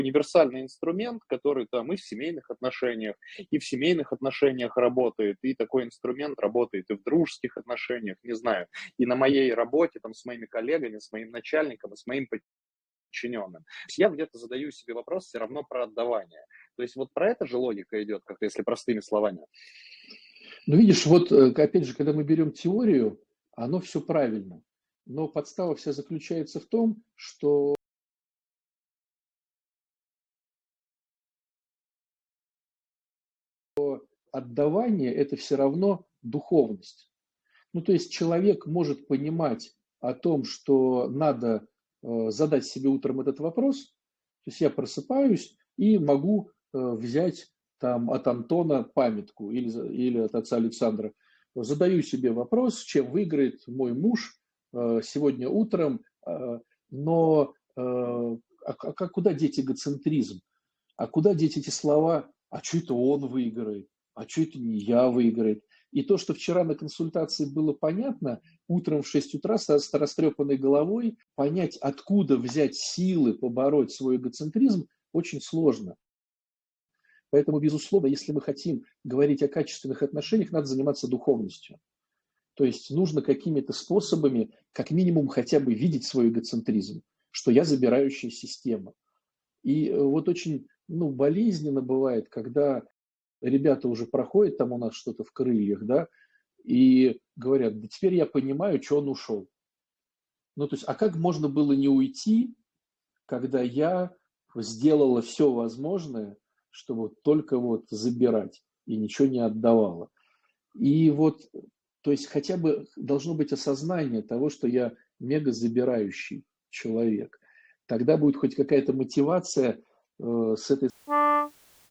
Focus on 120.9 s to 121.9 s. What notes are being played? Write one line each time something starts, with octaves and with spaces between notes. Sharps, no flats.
D4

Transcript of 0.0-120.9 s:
универсальный инструмент, который там и в семейных отношениях, и в семейных отношениях работает, и такой инструмент работает и в дружеских отношениях, не знаю, и на моей работе там с моими коллегами, с моим начальником, и с моим подчиненным. Я где-то задаю себе вопрос все равно про отдавание. То есть вот про это же логика идет, как если простыми словами. Ну, видишь, вот э, опять же, когда мы берем теорию, оно все правильно. Но подстава вся заключается в том, что отдавание– это все равно духовность. Ну, то есть человек может понимать о том, что надо задать себе утром этот вопрос, то есть я просыпаюсь и могу Э, взять там от Антона памятку или, или от отца Александра. Задаю себе вопрос, чем выиграет мой муж э, сегодня утром, э, но а, а куда деть эгоцентризм? А куда деть эти слова, а что это он выиграет, а что это не я выиграет? И то, что вчера на консультации было понятно, утром в 6 утра с растрепанной головой, понять, откуда взять силы побороть свой эгоцентризм, очень сложно. Поэтому, безусловно, если мы хотим говорить о качественных отношениях, надо заниматься духовностью. То есть нужно какими-то способами, как минимум, хотя бы видеть свой эгоцентризм, что я забирающая система. И э, вот очень ну, болезненно бывает, когда ребята уже проходят там у нас что-то в крыльях, да, и говорят, да теперь я понимаю, что он ушел. Ну, то есть, а как можно было не уйти, когда я сделала все возможное, чтобы только вот забирать и ничего не отдавала. И вот, то есть хотя бы должно быть осознание того, что я мега забирающий человек. Тогда будет хоть какая-то мотивация э, с этой